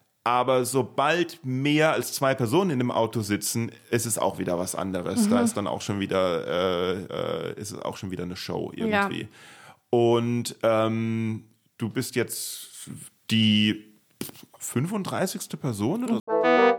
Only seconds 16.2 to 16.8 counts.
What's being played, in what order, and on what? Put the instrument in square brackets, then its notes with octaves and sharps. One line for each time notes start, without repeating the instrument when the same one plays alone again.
[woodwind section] E3 A3
[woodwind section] E3 [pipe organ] B3
[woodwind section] G3 A#3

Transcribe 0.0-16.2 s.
Aber sobald mehr als zwei Personen in dem Auto sitzen, ist es auch wieder was anderes. Mhm. Da ist dann auch schon wieder, äh, äh, ist es auch schon wieder eine Show irgendwie. Und ähm, du bist jetzt die 35. Person oder so.